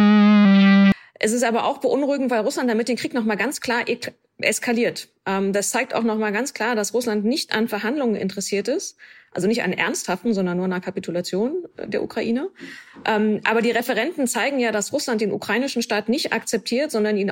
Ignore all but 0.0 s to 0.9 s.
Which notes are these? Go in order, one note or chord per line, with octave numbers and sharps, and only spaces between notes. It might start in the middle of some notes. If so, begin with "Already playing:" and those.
Already playing: G#3
G3